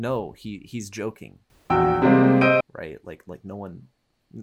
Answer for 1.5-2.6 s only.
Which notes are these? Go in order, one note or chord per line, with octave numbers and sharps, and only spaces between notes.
A#1 E2 F#4 G5 E6
C3 G3 G#3 A#3 C5
C5 D#5 E6 G6 D7 D#7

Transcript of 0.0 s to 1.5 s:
no, he he's joking,